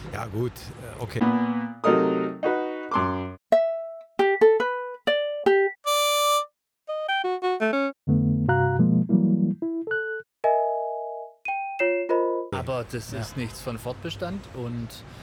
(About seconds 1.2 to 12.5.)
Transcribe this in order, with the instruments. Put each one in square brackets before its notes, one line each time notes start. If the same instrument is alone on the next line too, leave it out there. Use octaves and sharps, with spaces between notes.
[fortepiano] A#2 B3
C3 F#3 A3 D#4 A#4 D#6
D#4 F#4 B4
F#2 C6 D6
[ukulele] E5
G4
A4
B4
D5
G4
[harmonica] D5
[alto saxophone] D#5
G5
F#4
F#4
A3
C#4
[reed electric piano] F2 D3 A3 B3
G2 C3 F#4 F5 A#5 F#6
B2 F3 G#3 A#3
E3 F#3 G3 A#3 E4
E4
A4 F#6
[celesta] A#4 D#5 E5 G#5
G5 D#7
F4 C#5 C7 E7
F4 A#4 C5 D#5 B5